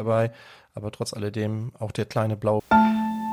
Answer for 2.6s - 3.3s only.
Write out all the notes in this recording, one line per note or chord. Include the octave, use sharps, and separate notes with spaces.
A3 A5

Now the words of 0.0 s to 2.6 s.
dabei, aber trotz alledem, auch der kleine blaue